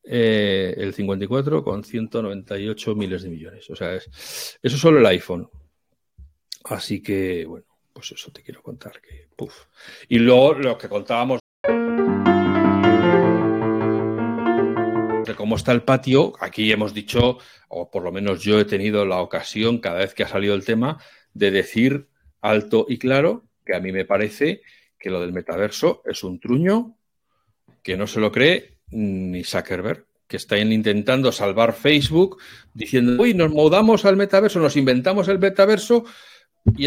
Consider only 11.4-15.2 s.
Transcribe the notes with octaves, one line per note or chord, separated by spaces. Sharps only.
C#5
A#3 A#4
A#3
G4
G2
G2 F4
G2
E4
G2
A2 F4
F3
G4
A2
A2
A2
A2
A2
A#3
A#3
F4
A2 G4
A2 F4
A2 F4
A4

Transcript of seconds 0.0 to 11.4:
eh, el 54 con 198 miles de millones. O sea, es, eso es solo el iPhone. Así que, bueno, pues eso te quiero contar que Y luego lo que contábamos